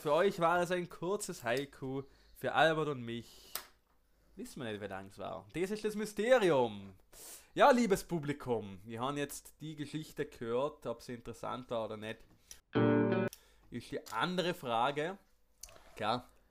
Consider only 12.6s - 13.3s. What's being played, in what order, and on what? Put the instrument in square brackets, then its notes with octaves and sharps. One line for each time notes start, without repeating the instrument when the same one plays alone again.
[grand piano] A#2 G3 A#3 [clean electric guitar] D3
[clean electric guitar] F#3